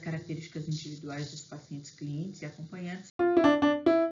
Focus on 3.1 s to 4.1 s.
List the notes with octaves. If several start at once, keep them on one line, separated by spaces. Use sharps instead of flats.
F4
E4
D4
D4
E4